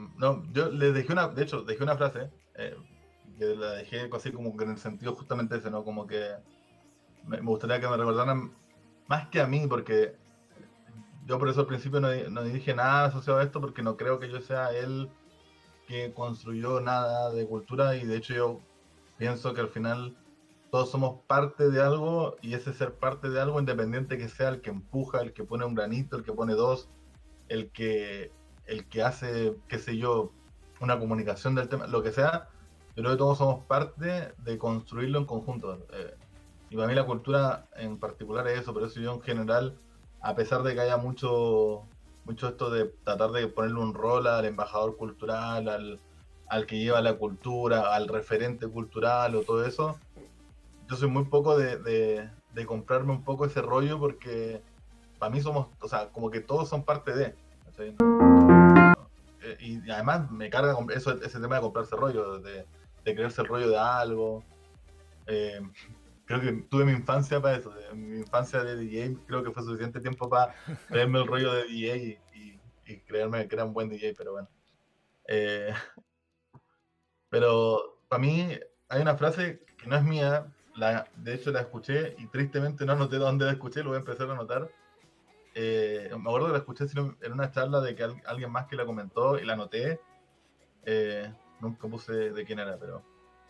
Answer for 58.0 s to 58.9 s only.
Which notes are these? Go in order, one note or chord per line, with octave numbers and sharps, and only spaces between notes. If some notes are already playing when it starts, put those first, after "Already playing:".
Already playing: A#3
F2
F3
F4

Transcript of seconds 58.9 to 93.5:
Y además me carga eso, ese tema de comprarse rollo, de, de creerse el rollo de algo. Eh, creo que tuve mi infancia para eso. Mi infancia de DJ creo que fue suficiente tiempo para creerme el rollo de DJ y, creerme que era un buen DJ, pero bueno. Eh, pero para mí hay una frase que no es mía, la, de hecho la escuché y tristemente no anoté dónde la escuché, lo voy a empezar a anotar. Eh, me acuerdo que la escuché en una charla de que alguien más que la comentó y la anoté. Eh, nunca puse de quién era, pero